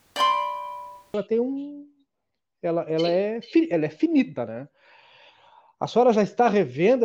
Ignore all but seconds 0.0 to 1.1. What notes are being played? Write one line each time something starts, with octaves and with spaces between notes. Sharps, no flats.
D5 G5 B5 C6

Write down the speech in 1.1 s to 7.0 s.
ela tem um, ela, ela, é, ela é finita, né? A senhora já está revendo